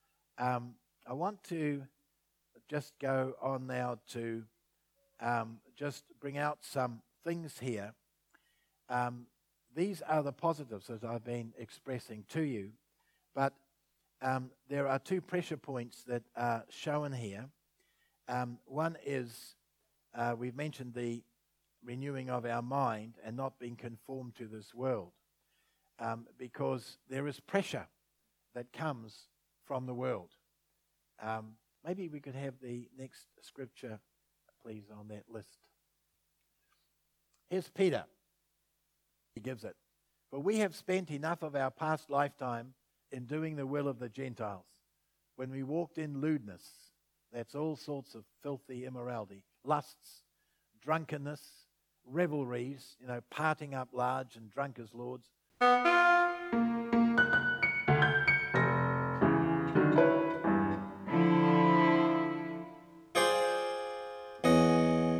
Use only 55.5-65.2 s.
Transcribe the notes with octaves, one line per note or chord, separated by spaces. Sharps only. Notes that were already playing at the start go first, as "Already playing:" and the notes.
B3
F4
A#3
A#3
F#6
F#6
C#7
D2
G6
C#7
F1 A#6
E2 C#3 E3
D3 D#3 F#3
E4 B4 C#5
E2 G2
D3 F3 E4
F4 G#4 C5 D5 G5 C6
E2 C#4 D#5 F#5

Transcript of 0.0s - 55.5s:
Um, I want to just go on now to um, just bring out some things here. Um, these are the positives that I've been expressing to you, but um, there are two pressure points that are shown here. Um, one is uh, we've mentioned the renewing of our mind and not being conformed to this world. Um, because there is pressure that comes from the world. Um, maybe we could have the next scripture, please, on that list. Here's Peter. He gives it. For we have spent enough of our past lifetime in doing the will of the Gentiles. When we walked in lewdness, that's all sorts of filthy immorality, lusts, drunkenness, revelries, you know, parting up large and drunk as lords,